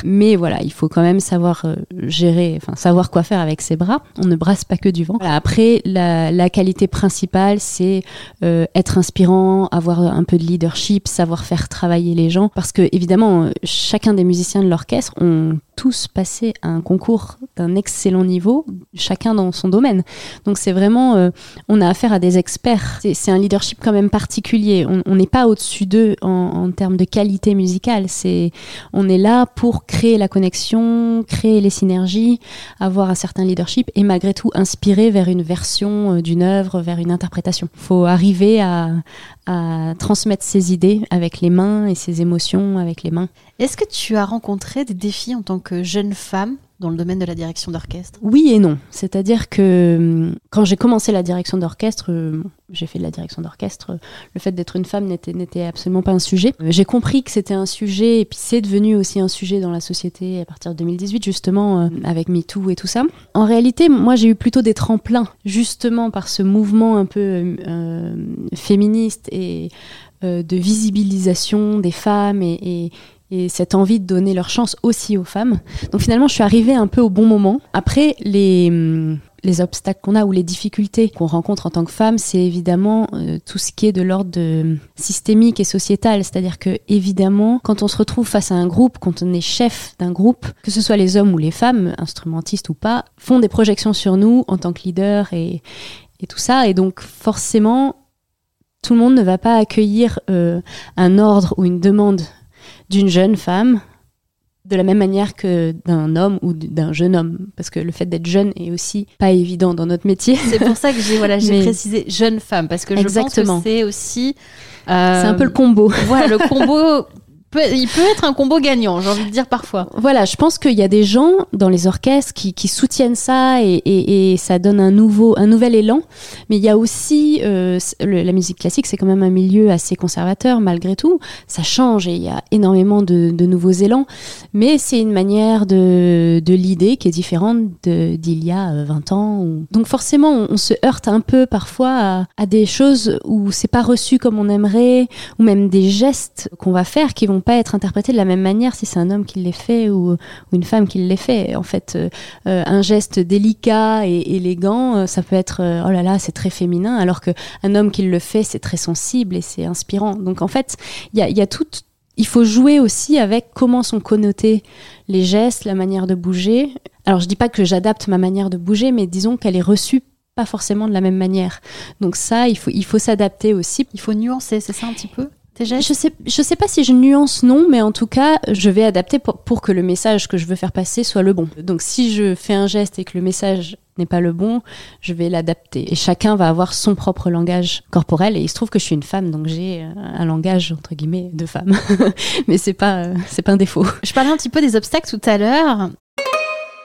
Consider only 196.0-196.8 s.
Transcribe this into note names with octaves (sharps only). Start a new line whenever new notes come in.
C#5
C5
D#5